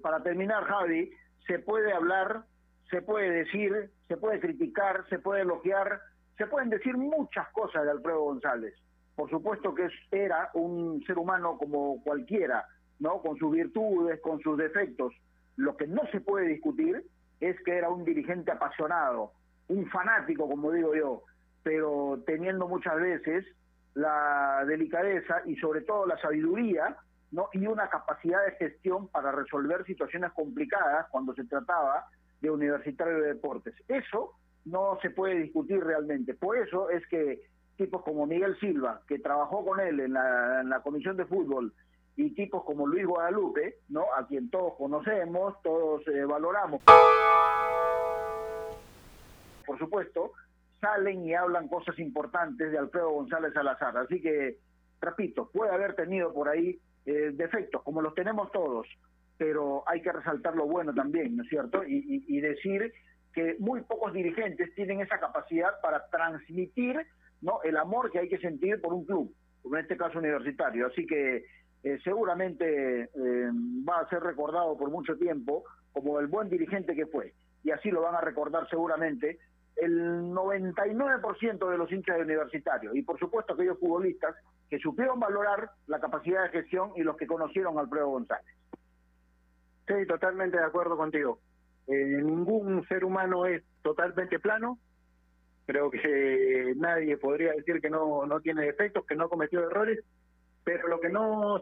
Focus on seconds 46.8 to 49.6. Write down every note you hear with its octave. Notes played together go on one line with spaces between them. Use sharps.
A4 B4 E5 G#5 D6 D#6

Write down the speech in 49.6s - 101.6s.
por supuesto, salen y hablan cosas importantes de Alfredo González Salazar. Así que, repito, puede haber tenido por ahí eh, defectos, como los tenemos todos, pero hay que resaltar lo bueno también, ¿no es cierto? Y, y- y decir que muy pocos dirigentes tienen esa capacidad para transmitir ¿no? el amor que hay que sentir por un club, como en este caso universitario. Así que eh, seguramente eh, va a ser recordado por mucho tiempo como el buen dirigente que fue. Y así lo van a recordar seguramente el 99% de los hinchas de universitario y por supuesto aquellos futbolistas que supieron valorar la capacidad de gestión y los que conocieron a Alfredo González. Sí, totalmente de acuerdo contigo. Eh, ningún ser humano es totalmente plano. Creo que nadie podría decir que no, no tiene defectos, que no cometió errores, pero lo que no